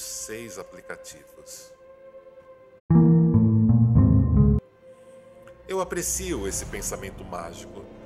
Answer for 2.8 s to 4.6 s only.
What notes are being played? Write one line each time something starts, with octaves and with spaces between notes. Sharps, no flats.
E3 A#3
A2
A#2
D#2 G#2 C3 C4
C#2 G#3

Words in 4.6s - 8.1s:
Eu aprecio esse pensamento mágico